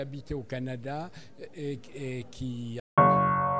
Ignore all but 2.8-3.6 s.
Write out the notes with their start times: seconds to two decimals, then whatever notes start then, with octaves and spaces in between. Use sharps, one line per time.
2.98 F#1 C#6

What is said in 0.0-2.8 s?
habitaient au Canada et, qui